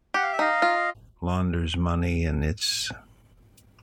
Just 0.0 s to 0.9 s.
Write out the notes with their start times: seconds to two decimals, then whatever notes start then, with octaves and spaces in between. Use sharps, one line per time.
0.14 G4 F#5
0.23 F5
0.33 E5
0.39 D#4 D#5 F5
0.62 F4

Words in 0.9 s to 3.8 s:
launders money, and it's